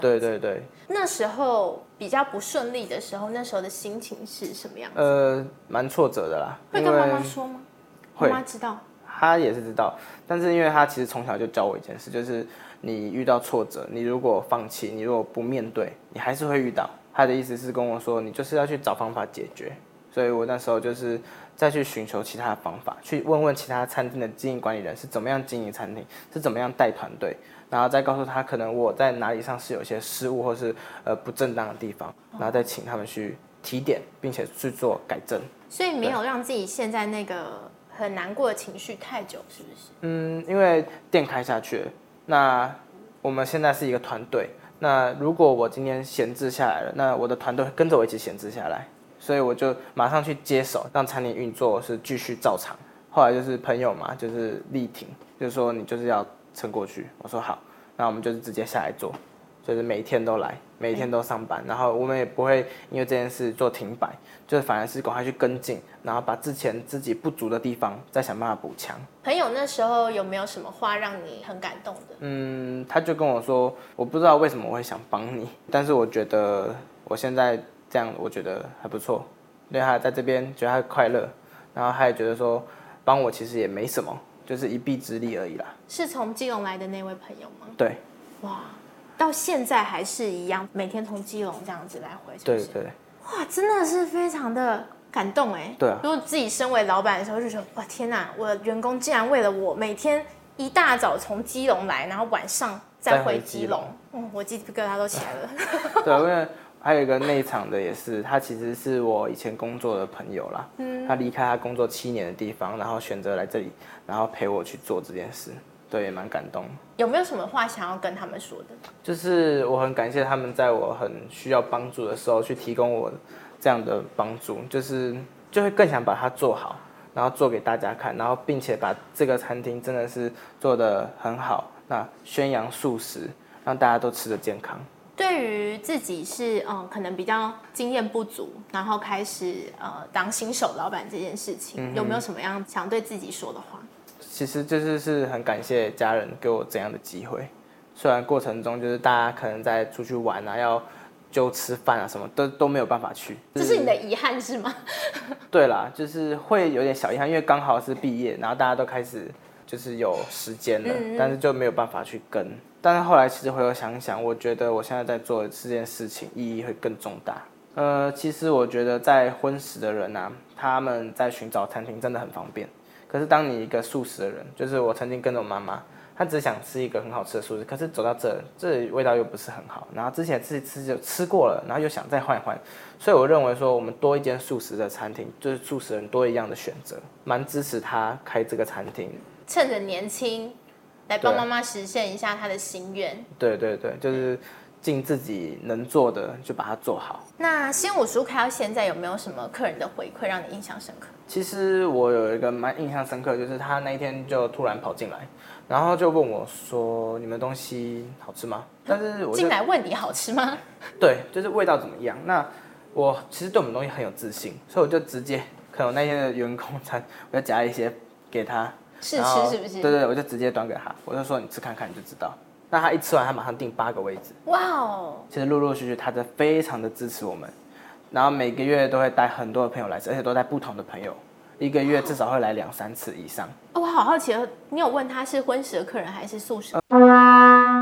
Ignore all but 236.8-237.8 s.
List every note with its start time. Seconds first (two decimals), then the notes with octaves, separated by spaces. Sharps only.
236.93 B3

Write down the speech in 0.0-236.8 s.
对对对。那时候比较不顺利的时候，那时候的心情是什么样子？呃，蛮挫折的啦。会跟妈妈说吗？会。妈妈知道。他也是知道，但是因为他其实从小就教我一件事，就是你遇到挫折，你如果放弃，你如果不面对，你还是会遇到。他的意思是跟我说，你就是要去找方法解决。所以我那时候就是。再去寻求其他的方法，去问问其他餐厅的经营管理人是怎么样经营餐厅，是怎么样带团队，然后再告诉他可能我在哪里上是有些失误或是呃不正当的地方，然后再请他们去提点，并且去做改正。所以没有让自己陷在那个很难过的情绪太久，是不是？嗯，因为店开下去了，那我们现在是一个团队，那如果我今天闲置下来了，那我的团队跟着我一起闲置下来。所以我就马上去接手，让餐厅运作是继续照常。后来就是朋友嘛，就是力挺，就是说你就是要撑过去。我说好，那我们就是直接下来做，就是每天都来，每天都上班，然后我们也不会因为这件事做停摆，就是反而是赶快去跟进，然后把之前自己不足的地方再想办法补强。朋友那时候有没有什么话让你很感动的？嗯，他就跟我说，我不知道为什么我会想帮你，但是我觉得我现在这样，我觉得还不错，因为他在这边觉得他快乐，然后他也觉得说。帮我其实也没什么，就是一臂之力而已啦。是从基隆来的那位朋友吗？对。哇，到现在还是一样，每天从基隆这样子来回是不是？对对。哇，真的是非常的感动哎。对啊。如果自己身为老板的时候，就说哇天哪，我的员工竟然为了我每天一大早从基隆来，然后晚上再回基隆，嗯，我鸡皮疙瘩都起来了。对，因为。还有一个内场的也是，他其实是我以前工作的朋友啦。嗯，他离开他工作七年的地方，然后选择来这里，然后陪我去做这件事，对，也蛮感动。有没有什么话想要跟他们说的？就是我很感谢他们在我很需要帮助的时候去提供我这样的帮助，就是就会更想把它做好，然后做给大家看，然后并且把这个餐厅真的是做得很好，那宣扬素食，让大家都吃得健康。对于自己是嗯，可能比较经验不足，然后开始呃当新手老板这件事情，嗯、有没有什么样想对自己说的话？其实就是是很感谢家人给我这样的机会，虽然过程中就是大家可能在出去玩啊，要就吃饭啊什么都都没有办法去，这是你的遗憾是吗？对啦，就是会有点小遗憾，因为刚好是毕业，然后大家都开始就是有时间了，嗯嗯，但是就没有办法去跟。但是后来其实回头想想，我觉得我现在在做这件事情意义会更重大。呃，其实我觉得在荤食的人啊，他们在寻找餐厅真的很方便。可是当你一个素食的人，就是我曾经跟着我妈妈，她只想吃一个很好吃的素食，可是走到这，这味道又不是很好。然后之前自己吃就吃过了，然后又想再换一换。所以我认为说，我们多一间素食的餐厅，就是素食人多一样的选择，蛮支持他开这个餐厅。趁着年轻。来帮妈妈实现一下她的心愿。对对对，就是尽自己能做的就把它做好。那新武书开到现在有没有什么客人的回馈让你印象深刻？其实我有一个蛮印象深刻，就是他那一天就突然跑进来，然后就问我说：“你们东西好吃吗？”但是我进来问你好吃吗？对，就是味道怎么样？那我其实对我们东西很有自信，所以我就直接，可能那天的员工餐，我就夹一些给他。试吃是不是？对对，我就直接端给他，我就说你吃看看你就知道。那他一吃完，他马上订八个位置。哇哦！其实陆陆续续，他在非常的支持我们，然后每个月都会带很多的朋友来吃，而且都带不同的朋友，一个月至少会来两三次以上。哦，我好好奇哦，你有问他是荤食的客人还是素食客？